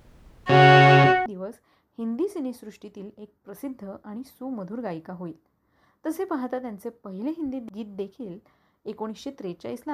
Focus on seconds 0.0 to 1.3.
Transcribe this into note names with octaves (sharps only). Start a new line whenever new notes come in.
C#3 F#4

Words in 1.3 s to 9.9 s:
दिवस हिंदी सिनेसृष्टीतील एक प्रसिद्ध आणि सुमधुर गायिका होईल. तसे पाहता त्यांचे पहिले हिंदी गीत देखील एकोणीसशे त्रेचाळीसला